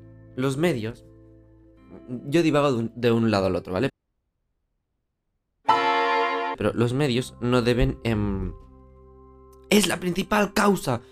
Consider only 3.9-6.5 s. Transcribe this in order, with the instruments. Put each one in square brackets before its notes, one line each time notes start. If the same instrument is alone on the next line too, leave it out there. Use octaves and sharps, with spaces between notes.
[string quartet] C#4 F4 A#4 [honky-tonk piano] A5 B5 E6